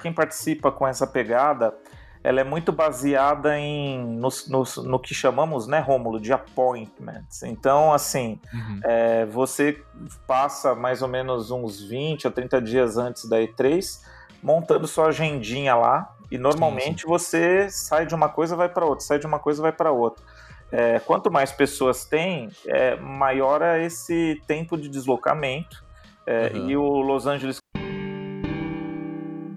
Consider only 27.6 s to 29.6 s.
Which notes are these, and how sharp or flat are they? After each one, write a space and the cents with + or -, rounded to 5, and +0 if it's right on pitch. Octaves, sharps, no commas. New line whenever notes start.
D3 +0 G3 -10
E3 -35 G3 +0 D4 +0